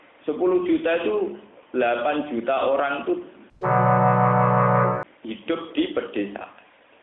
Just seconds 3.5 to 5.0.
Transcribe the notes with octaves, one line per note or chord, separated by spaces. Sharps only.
B2 D3 F#3